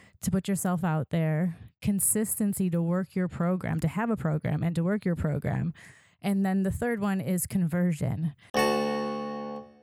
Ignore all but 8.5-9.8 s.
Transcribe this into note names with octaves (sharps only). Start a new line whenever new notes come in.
D2 F#4 A5